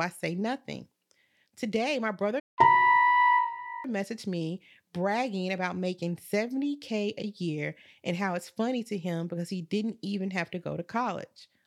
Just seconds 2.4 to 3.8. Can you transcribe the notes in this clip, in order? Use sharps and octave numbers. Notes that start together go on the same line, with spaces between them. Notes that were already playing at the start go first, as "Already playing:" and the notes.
A#5 B5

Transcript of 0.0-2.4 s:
I say nothing. Today, my brother